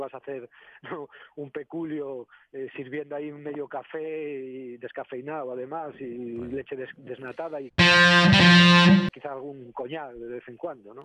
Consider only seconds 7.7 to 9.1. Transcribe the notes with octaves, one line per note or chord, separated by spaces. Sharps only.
F3
G3
F3